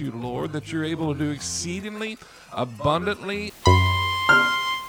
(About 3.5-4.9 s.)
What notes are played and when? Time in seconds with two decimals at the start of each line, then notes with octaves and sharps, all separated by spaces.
3.66 F#2 B5 C6
4.29 F6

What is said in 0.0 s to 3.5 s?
you, Lord, that you're able to do exceedingly abundantly